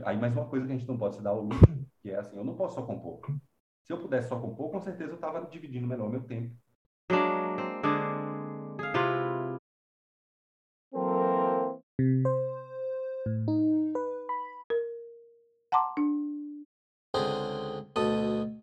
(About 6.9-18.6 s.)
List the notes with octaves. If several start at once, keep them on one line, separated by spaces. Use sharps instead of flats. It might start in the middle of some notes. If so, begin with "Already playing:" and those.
F#3 G#3 A#3 D4
C4
D3 G#3 D4 G#4
G#4 F5
C3 E4 F4 B4
E3 F#3 A#3 C4 A4 A#4
C3
C5
A2
D#4
B4
B5
A#4
F#5 A5 A#5 C6 D6
D4
C#2 D3 C4 G#4 C5
D2 B2 A4 D#6